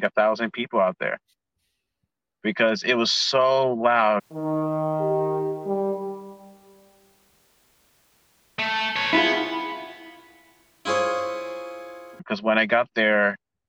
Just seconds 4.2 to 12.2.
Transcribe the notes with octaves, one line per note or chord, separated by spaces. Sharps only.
D#3
G4
G3
A3
B4 C#5
B3 E4 F4 G#4
E4 F4 G#4 C5 C#5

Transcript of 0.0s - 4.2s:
a thousand people out there because it was so loud.